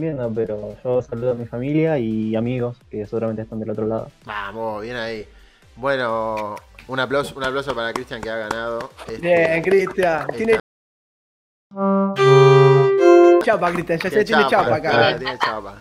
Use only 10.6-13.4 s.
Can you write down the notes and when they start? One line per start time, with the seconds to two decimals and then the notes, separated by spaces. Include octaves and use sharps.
11.74 G3
12.16 C#3 G4
12.99 F4 C5